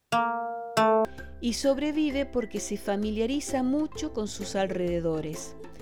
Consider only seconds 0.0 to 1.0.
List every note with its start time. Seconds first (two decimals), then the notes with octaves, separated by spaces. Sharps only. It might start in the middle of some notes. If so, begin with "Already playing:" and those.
0.12 A#3
0.77 A3